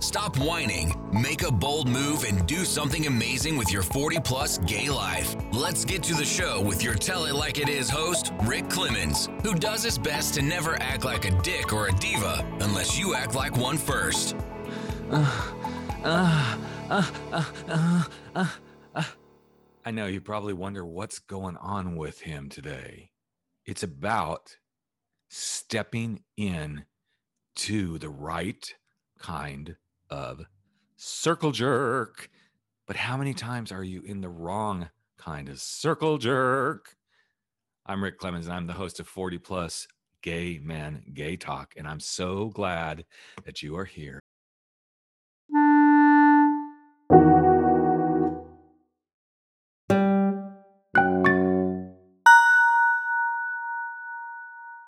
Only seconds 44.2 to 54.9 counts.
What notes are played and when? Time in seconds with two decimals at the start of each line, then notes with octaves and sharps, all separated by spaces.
45.52 D4
47.10 E2 D#3 F#4
49.90 G3
50.95 F#2 G5 F#6
51.25 C#6 A6
52.26 A#5 F#6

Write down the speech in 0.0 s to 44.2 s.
stop whining, make a bold move, and do something amazing with your 40 plus gay life. Let's get to the show with your Tell It Like It Is host, Rick Clemons, who does his best to never act like a dick or a diva unless you act like one first. I know you probably wonder what's going on with him today. It's about stepping in to the right kind of circle jerk. But how many times are you in the wrong kind of circle jerk? I'm Rick Clemons, and I'm the host of 40 Plus Gay Men Gay Talk. And I'm so glad that you are here.